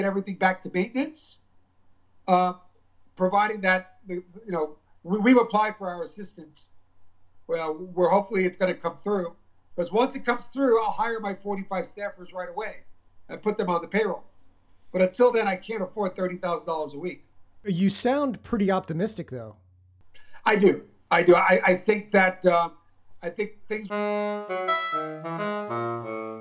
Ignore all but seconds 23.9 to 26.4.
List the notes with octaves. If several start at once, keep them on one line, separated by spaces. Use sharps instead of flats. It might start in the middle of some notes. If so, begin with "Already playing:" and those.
G#3
F#3
E5
D#3
E3
G#3
A#2
A2